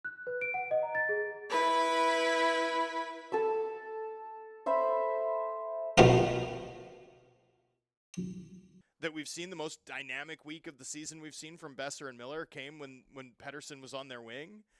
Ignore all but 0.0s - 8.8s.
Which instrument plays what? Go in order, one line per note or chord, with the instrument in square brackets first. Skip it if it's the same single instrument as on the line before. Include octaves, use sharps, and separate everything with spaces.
[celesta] F#6
B4
D7
F#5
D#5
A#5
A6
G#4
[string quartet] E4 B4 B5
[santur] A4 A5 E6
C5 E5 B5
[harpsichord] B2 A3 B3 C4 F4 A#4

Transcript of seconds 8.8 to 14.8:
that we've seen, the most dynamic week of the season we've seen from Boeser and Miller came when when Pettersson was on their wing?